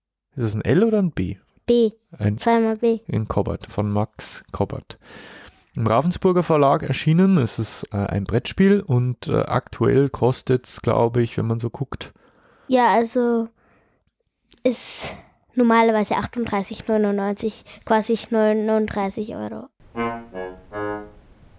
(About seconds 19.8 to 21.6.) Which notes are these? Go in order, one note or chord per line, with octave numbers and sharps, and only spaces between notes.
A#2
F#2
G#2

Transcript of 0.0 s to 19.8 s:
Ist das ein L oder ein B? B. Ein, Zweimal B. In Kobert, von Max Kobert. Im Ravensburger Verlag erschienen. Es ist äh, ein Brettspiel und äh, aktuell kostet es, glaube ich, wenn man so guckt. Ja, also ist normalerweise 38,99, quasi 39 Euro.